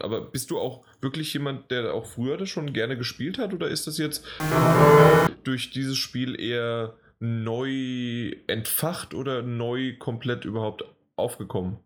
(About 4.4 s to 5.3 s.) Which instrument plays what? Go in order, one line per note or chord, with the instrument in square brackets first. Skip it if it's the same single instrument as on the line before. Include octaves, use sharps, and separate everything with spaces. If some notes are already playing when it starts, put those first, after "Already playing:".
Already playing: [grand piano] D#3
[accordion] C3 [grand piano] E3
[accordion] B2
C3
[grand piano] F1 [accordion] D3
[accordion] D#3 [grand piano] E3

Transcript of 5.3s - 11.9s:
durch dieses Spiel eher neu entfacht oder neu komplett überhaupt aufgekommen?